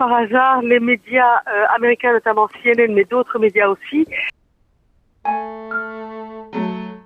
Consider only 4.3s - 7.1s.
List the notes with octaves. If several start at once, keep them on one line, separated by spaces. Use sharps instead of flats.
A3 G#5
F6
F#3 A3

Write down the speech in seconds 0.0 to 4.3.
par hasard, les médias euh, américains, notamment CNN, mais d'autres médias aussi,